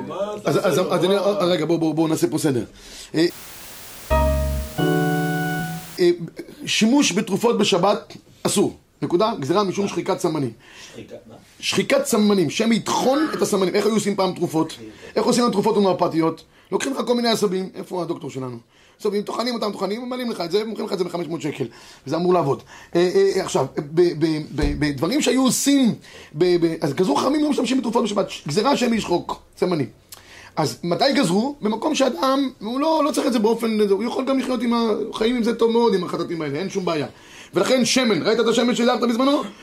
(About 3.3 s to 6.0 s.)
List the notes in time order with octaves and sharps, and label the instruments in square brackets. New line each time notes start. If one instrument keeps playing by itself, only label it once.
[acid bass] C#2 [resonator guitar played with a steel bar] A#3 D#5
[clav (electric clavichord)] D3 F#4 [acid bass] E3 [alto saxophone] F#5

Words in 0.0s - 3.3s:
מה אתה אז, עושה אז, לו? אז אני, מה? רגע, בואו בוא, בוא נעשה פה סדר.